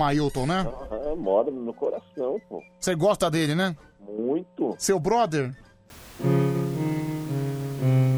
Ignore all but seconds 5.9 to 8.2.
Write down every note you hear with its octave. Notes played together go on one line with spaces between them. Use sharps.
C#3 F3
D#3
C#3
C3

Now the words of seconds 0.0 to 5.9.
Mailton, né? Ah, mora no meu coração, pô. Você gosta dele, né? Muito. Seu brother?